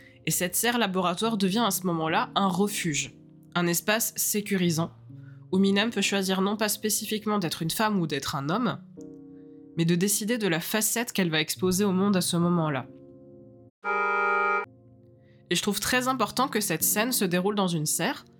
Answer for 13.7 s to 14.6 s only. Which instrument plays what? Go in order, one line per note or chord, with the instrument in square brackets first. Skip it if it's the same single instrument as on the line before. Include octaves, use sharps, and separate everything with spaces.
[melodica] G3 G#4 A#4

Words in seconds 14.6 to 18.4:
Et je trouve très important que cette scène se déroule dans une serre,